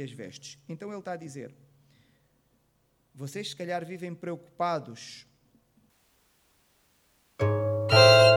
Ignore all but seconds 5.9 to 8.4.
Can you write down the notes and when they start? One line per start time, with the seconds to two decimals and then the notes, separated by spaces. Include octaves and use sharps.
7.39 G#2 C#5
7.91 A2 C5 E5 G5 F6